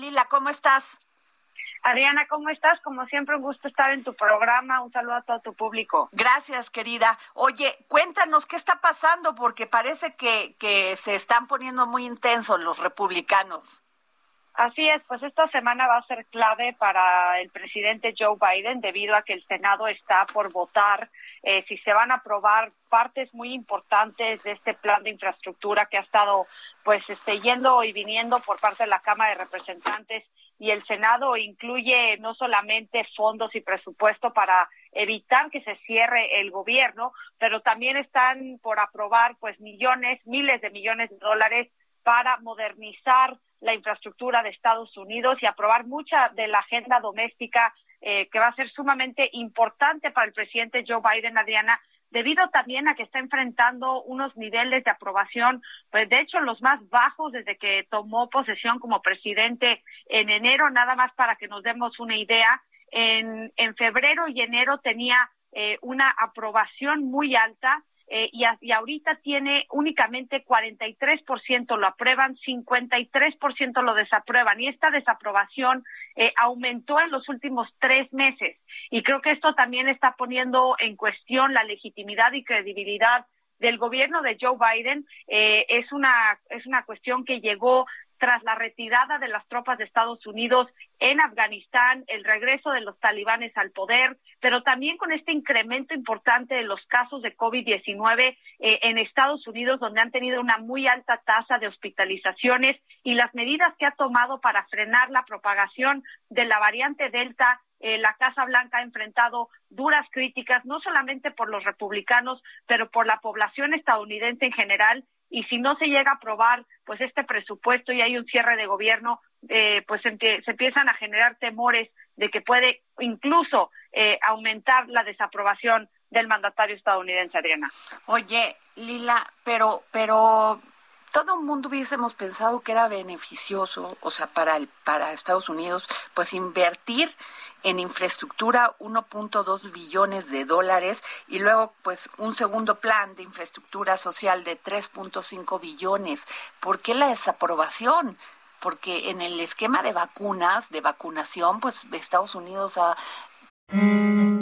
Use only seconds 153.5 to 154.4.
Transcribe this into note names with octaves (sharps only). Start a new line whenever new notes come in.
G3 G#3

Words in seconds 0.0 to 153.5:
Lila, ¿cómo estás? Adriana, ¿cómo estás? Como siempre, un gusto estar en tu programa. Un saludo a todo tu público. Gracias, querida. Oye, cuéntanos qué está pasando, porque parece que, que se están poniendo muy intensos los republicanos. Así es, pues esta semana va a ser clave para el presidente Joe Biden debido a que el Senado está por votar eh, si se van a aprobar partes muy importantes de este plan de infraestructura que ha estado pues este, yendo y viniendo por parte de la Cámara de Representantes y el Senado incluye no solamente fondos y presupuesto para evitar que se cierre el gobierno, pero también están por aprobar pues millones, miles de millones de dólares para modernizar la infraestructura de Estados Unidos y aprobar mucha de la agenda doméstica eh, que va a ser sumamente importante para el presidente Joe Biden, Adriana, debido también a que está enfrentando unos niveles de aprobación, pues de hecho los más bajos desde que tomó posesión como presidente en enero, nada más para que nos demos una idea. En, en febrero y enero tenía eh, una aprobación muy alta eh, y, ahorita tiene únicamente 43% lo aprueban, 53% lo desaprueban. Y esta desaprobación eh, aumentó en los últimos tres meses. Y creo que esto también está poniendo en cuestión la legitimidad y credibilidad del gobierno de Joe Biden. Eh, es una es una cuestión que llegó tras la retirada de las tropas de Estados Unidos en Afganistán, el regreso de los talibanes al poder, pero también con este incremento importante de los casos de COVID-19 eh, en Estados Unidos, donde han tenido una muy alta tasa de hospitalizaciones y las medidas que ha tomado para frenar la propagación de la variante Delta eh, la Casa Blanca ha enfrentado duras críticas, no solamente por los republicanos, pero por la población estadounidense en general, y si no se llega a aprobar pues este presupuesto y hay un cierre de gobierno, eh, pues se, empiezan a generar temores de que puede incluso eh, aumentar la desaprobación del mandatario estadounidense, Adriana. Oye, Lila, pero, pero todo el mundo hubiésemos pensado que era beneficioso, o sea, para el, para Estados Unidos, pues invertir en infraestructura 1.2 billones de dólares y luego pues un segundo plan de infraestructura social de 3.5 billones. ¿Por qué la desaprobación? Porque en el esquema de vacunas, de vacunación, pues Estados Unidos ha